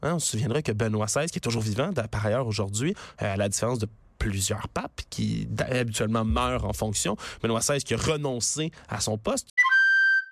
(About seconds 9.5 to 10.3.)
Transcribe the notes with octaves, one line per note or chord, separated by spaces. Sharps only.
B6
C6
G6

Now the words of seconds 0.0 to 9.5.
Hein. On se souviendra que Benoît XVI, qui est toujours vivant par ailleurs aujourd'hui, euh, à la différence de plusieurs papes qui habituellement meurent en fonction. Benoît XVI qui a renoncé à son poste.